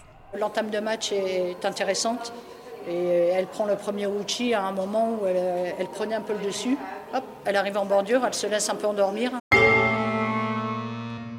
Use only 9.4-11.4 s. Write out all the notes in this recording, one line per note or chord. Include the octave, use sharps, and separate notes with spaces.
A#2 A3 C#4 G4 A4 C7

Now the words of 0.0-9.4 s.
L'entame de match est intéressante et elle prend le premier ouchi à un moment où elle, elle prenait un peu le dessus. Elle arrive en bordure, elle se laisse un peu endormir.